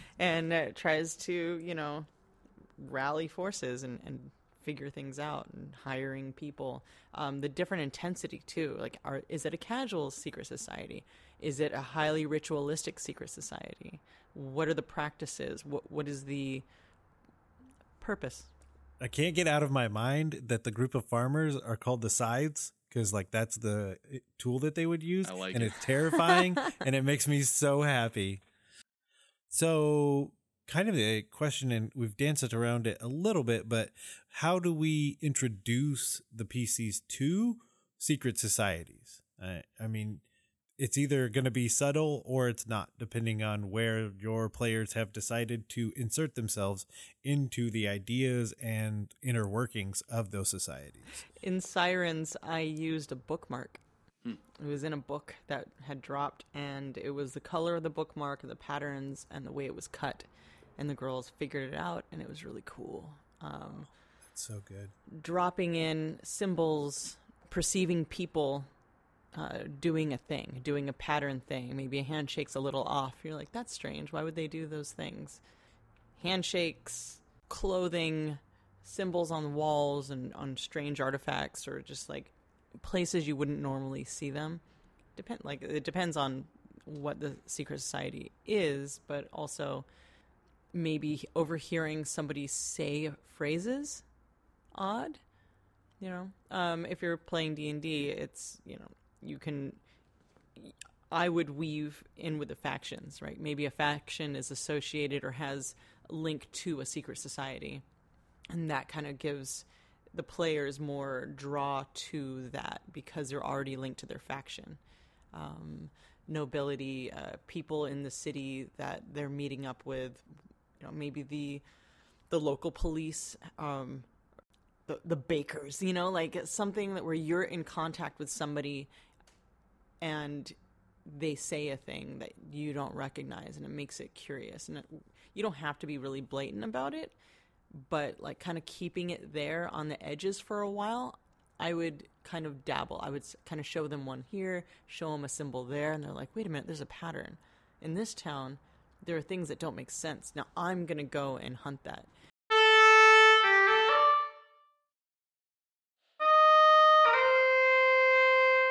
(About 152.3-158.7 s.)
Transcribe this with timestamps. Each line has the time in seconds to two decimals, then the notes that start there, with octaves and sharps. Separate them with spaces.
152.51 A4
153.44 G4
153.68 A4
153.90 D5
156.21 D#5
157.06 A#4
157.14 C5